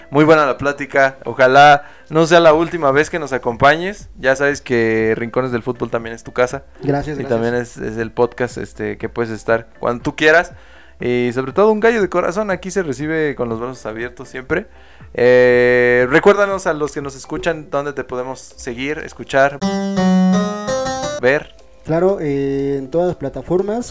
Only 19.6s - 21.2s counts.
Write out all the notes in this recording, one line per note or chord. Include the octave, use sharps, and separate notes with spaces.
G3
F#3
G#3
C4
C4
D4